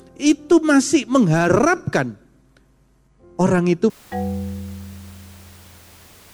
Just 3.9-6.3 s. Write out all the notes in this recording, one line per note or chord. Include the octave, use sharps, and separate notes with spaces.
F2 G3 B4 F#5